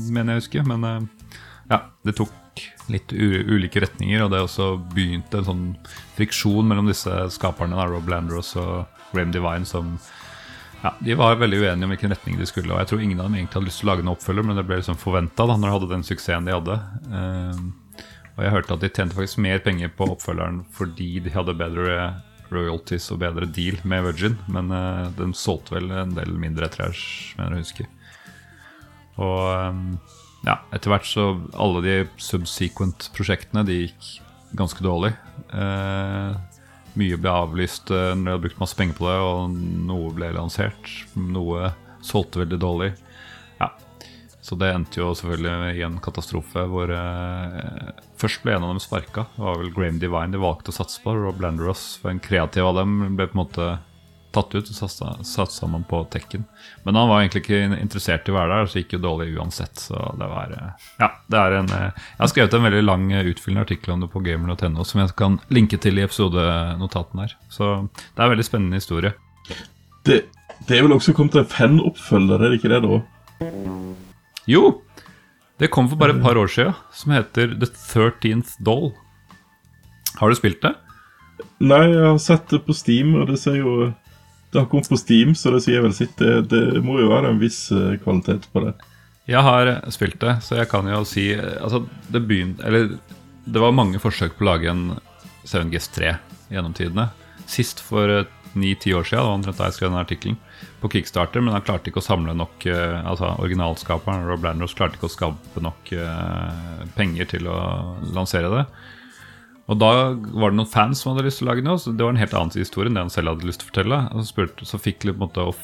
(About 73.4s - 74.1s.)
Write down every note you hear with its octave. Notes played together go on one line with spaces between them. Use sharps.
E3
G2
F#2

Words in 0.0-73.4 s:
mener jeg å huske. Men uh, ja, det tok litt ulike retninger, og det også begynte en sånn friksjon mellom disse skaperne, da, Rob Landros og Graham Divine, som ja, De var veldig uenige om hvilken retning de skulle. Og jeg tror ingen av dem egentlig hadde lyst til å lage en oppfølger, men det ble liksom forventa når de hadde den suksessen de hadde. Eh, og jeg hørte at de tjente faktisk mer penger på oppfølgeren fordi de hadde bedre royalties og bedre deal med Virgin, men uh, den solgte vel en del mindre etter mener jeg husker. Og um, ja, etter hvert så alle de subsequent-prosjektene de gikk ganske dårlig. Uh, mye ble avlyst eh, når de hadde brukt masse penger på det, og noe ble lansert. Noe solgte veldig dårlig. Ja, så det endte jo selvfølgelig i en katastrofe hvor eh, først ble en av dem sparka. Det var vel Graham Divine de valgte å satse på. Rob Landeros, for en kreativ av dem, ble på en måte tatt ut og satsa, satsa man på Tekken. Men han var egentlig ikke interessert i å være der, så gikk jo dårlig uansett. Så det var eh, Ja, det er en eh, Jeg har skrevet en veldig lang, eh, utfyllende artikkel om det på gamer.no som jeg kan linke til i episodenotaten her. Så det er en veldig spennende historie. Det, det er vel også kommet en fanoppfølger, er det ikke det, da?